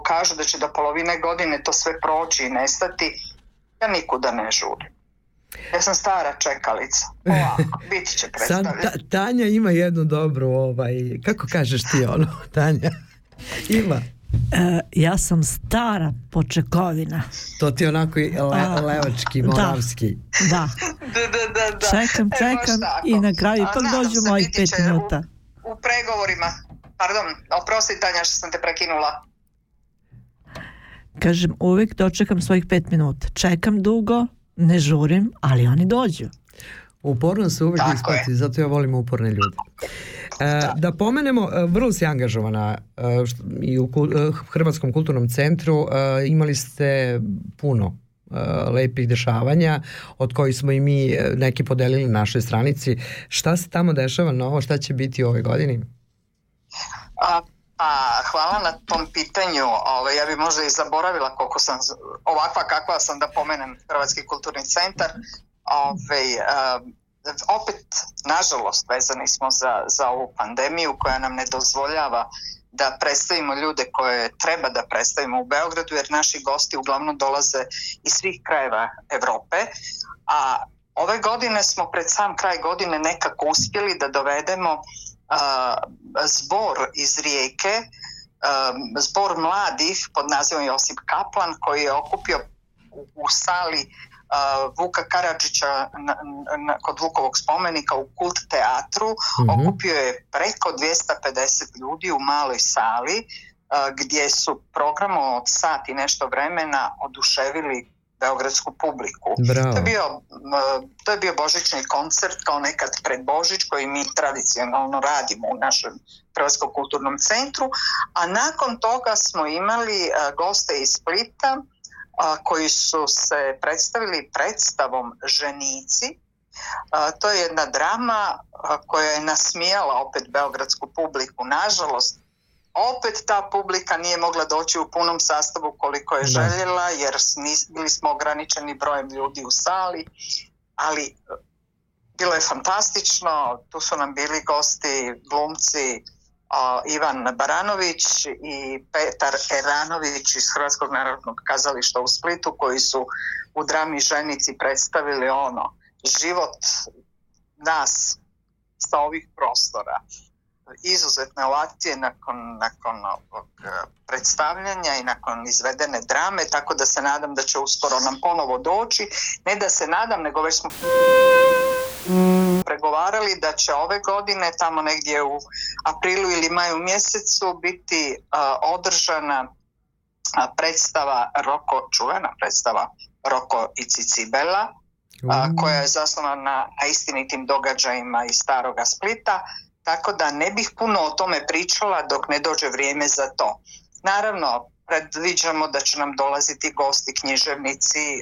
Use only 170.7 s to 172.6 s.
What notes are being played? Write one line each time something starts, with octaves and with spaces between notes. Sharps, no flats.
C5
F#3